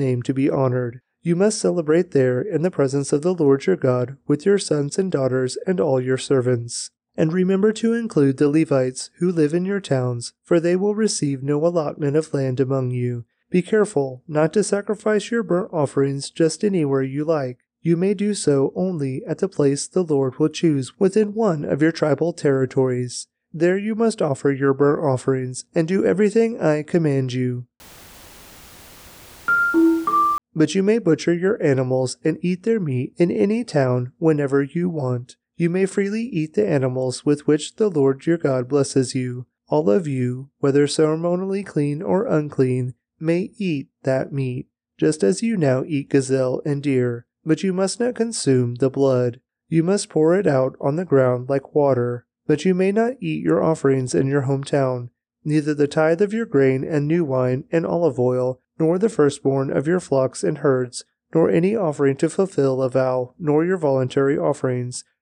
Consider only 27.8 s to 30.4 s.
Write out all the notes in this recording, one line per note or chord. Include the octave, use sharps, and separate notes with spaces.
F6
E4
D6